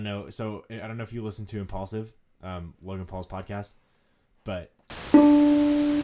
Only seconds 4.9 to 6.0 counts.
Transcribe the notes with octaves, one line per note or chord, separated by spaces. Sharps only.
D4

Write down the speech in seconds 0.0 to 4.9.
know. So I don't know if you listen to Impulsive, um, Logan Paul's podcast, but